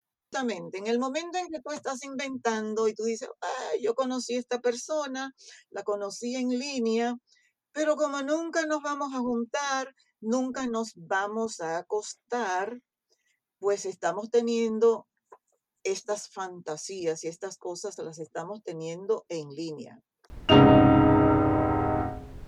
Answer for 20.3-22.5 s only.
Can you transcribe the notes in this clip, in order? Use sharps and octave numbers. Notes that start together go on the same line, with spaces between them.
F1 C#2 G#2 D#4 F7